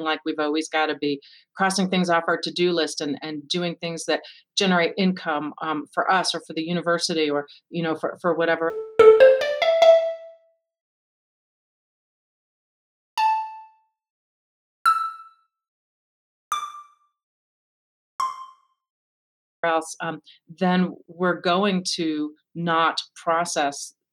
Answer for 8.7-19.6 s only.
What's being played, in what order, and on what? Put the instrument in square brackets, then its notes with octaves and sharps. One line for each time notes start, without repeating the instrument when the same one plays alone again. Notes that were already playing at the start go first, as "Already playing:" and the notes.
Already playing: [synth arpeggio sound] A4
A4
C5
D5
E5
E5
A5
E6
D6
C6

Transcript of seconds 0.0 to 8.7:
like we've always got to be crossing things off our to-do list and, and doing things that generate income um, for us or for the university or you know for, for whatever